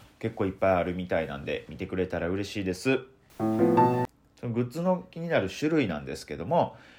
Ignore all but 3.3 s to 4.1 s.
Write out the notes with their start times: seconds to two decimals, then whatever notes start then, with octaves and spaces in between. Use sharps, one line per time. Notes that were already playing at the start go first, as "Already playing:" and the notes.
3.40 A2
3.59 F3 B3
3.77 B2 A5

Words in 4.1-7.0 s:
そのグッズの気になる種類なんですけども、